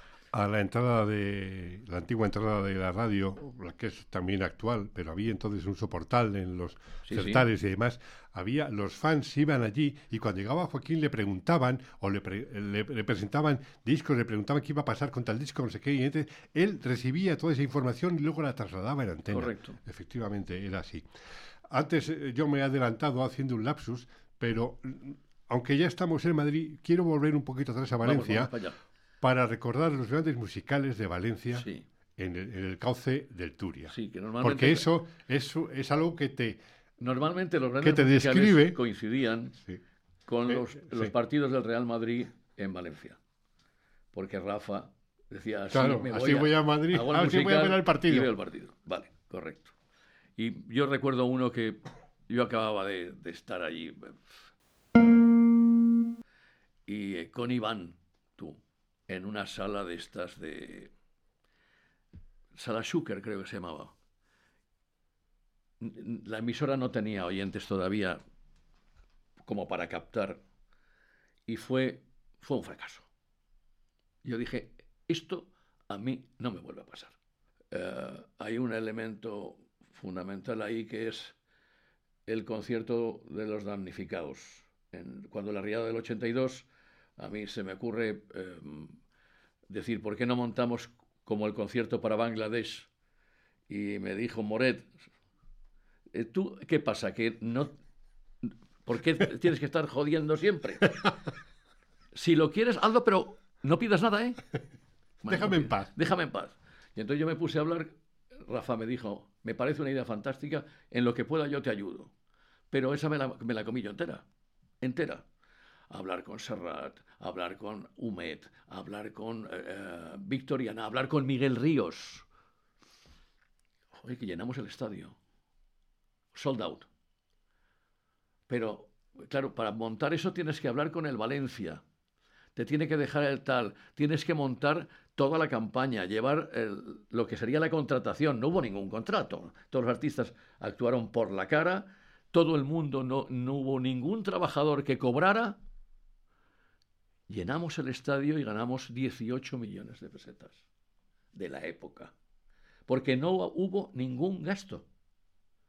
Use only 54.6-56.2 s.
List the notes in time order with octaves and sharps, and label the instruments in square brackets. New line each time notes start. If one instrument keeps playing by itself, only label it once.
[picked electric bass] A#3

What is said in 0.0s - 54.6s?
a la entrada de la antigua entrada de la radio, la que es también actual, pero había entonces un soportal en los sí, certares sí. y demás, había los fans iban allí y cuando llegaba Joaquín le preguntaban o le, pre, le, le, presentaban discos, le preguntaban qué iba a pasar con tal disco, no sé qué, y entonces él recibía toda esa información y luego la trasladaba en antena. Correcto. Efectivamente, era así. Antes eh, yo me he adelantado haciendo un lapsus, pero mm, aunque ya estamos en Madrid, quiero volver un poquito atrás a Valencia. Vamos, vamos para recordar los grandes musicales de Valencia sí. en, el, en, el, cauce del Turia. Sí, que normalmente, Porque eso, eso es algo que te... Normalmente los grandes que te musicales describe, coincidían sí. con Eh, los, partidos del Real Madrid en Valencia. Porque Rafa decía, así, claro, me voy, así voy a, Madrid, así voy a ver el partido. Y veo el partido. Vale, correcto. Y yo recuerdo uno que yo acababa de, de estar allí